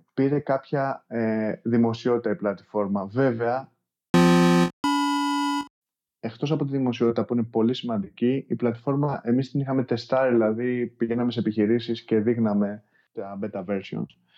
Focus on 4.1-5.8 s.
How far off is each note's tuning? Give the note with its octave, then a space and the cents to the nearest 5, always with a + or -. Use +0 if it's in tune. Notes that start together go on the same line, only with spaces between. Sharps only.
F3 +0 C4 -40 F4 +0
D4 -45 B5 +0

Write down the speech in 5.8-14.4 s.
εκτός από τη δημοσιότητα που είναι πολύ σημαντική, η πλατφόρμα εμείς την είχαμε τεστάρει, δηλαδή πηγαίναμε σε επιχειρήσεις και δείχναμε τα beta versions.